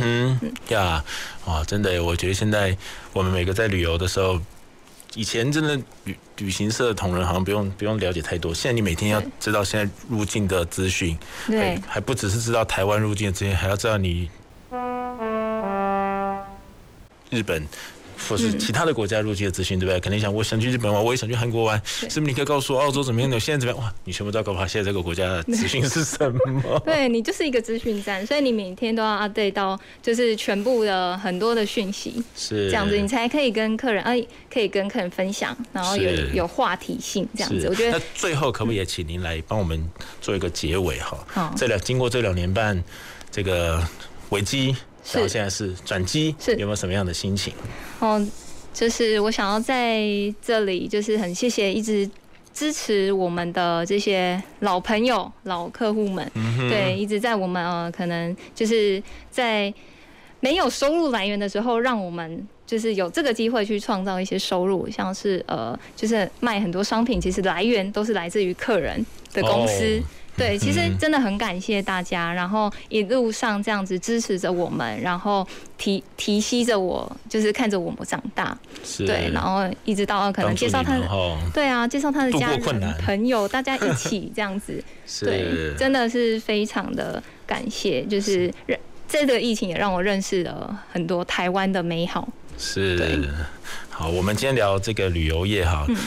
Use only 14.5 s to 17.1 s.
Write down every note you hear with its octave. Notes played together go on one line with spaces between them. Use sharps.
B3
A3
G3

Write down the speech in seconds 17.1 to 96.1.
日本。或是其他的国家入境的资讯，对不对？肯定想，我想去日本玩，我也想去韩国玩，是不是？你可以告诉我澳洲怎么样的，现在怎么样？哇，你全部都要告诉我，现在这个国家的资讯是什么？对，你就是一个资讯站，所以你每天都要 update 到，就是全部的很多的讯息，是这样子，你才可以跟客人，哎，可以跟客人分享，然后有有话题性这样子。我觉得那最后可不可以也请您来帮我们做一个结尾哈？好，这两经过这两年半这个危机。然后现在是转机，是有没有什么样的心情？哦，就是我想要在这里，就是很谢谢一直支持我们的这些老朋友、老客户们，嗯、对，一直在我们呃，可能就是在没有收入来源的时候，让我们就是有这个机会去创造一些收入，像是呃，就是卖很多商品，其实来源都是来自于客人的公司。哦对，其实真的很感谢大家，然后一路上这样子支持着我们，然后提提携着我，就是看着我们长大，是。对，然后一直到可能介绍他的，对啊，介绍他的家人、朋友， 大家一起这样子，对， 真的是非常的感谢，就是。认这个疫情也让我认识了很多台湾的美好。是，好，我们今天聊这个旅游业哈，